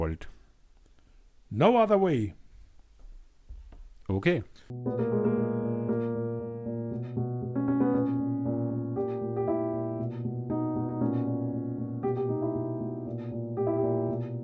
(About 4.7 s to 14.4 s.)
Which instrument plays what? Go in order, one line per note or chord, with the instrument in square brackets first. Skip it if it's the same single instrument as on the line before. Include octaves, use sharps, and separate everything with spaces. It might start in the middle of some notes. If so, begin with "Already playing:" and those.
Already playing: [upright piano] B2
A#2 B3
A#3
A#2 G#3
A#3
A#2 G#3
A#2
A#2 A#3
A#2
A#2
A#2
B2
B2
B2
C#4
B2 C#4
B3
A#2 C#4
A#2
A#2
A#2
A#2 G4
A#2
G4
A#2 E4
A#2
B2
B2
B2 D#4
B2
D#4
A#2 C#4
A#2
A#2
A#2
B2 G4
G4
B2 D#4
E4
B2
B2
A#2
A#2
A#2 G4
E4
G4
A#2
B2